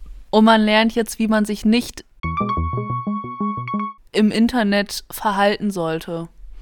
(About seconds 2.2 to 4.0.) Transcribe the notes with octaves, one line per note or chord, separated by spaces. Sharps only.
E2 C#6
B2 G#3 D6
C#6
E2
B2 G#3
B2
G#3
B2
G#3
B2
C#6
G#3
C#6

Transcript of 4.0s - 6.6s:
im Internet verhalten sollte.